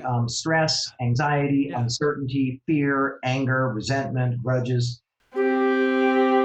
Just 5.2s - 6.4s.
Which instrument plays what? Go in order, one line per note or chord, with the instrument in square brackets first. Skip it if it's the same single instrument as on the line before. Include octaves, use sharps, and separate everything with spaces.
[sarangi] C4 [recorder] G4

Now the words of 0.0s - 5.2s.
Um, stress, anxiety, Yeah. uncertainty, fear, anger, resentment, grudges.